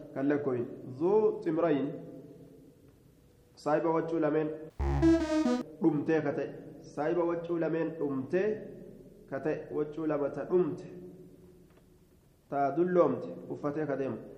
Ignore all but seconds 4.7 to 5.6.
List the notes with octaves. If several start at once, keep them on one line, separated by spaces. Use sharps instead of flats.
C#2
E4
D#4
B3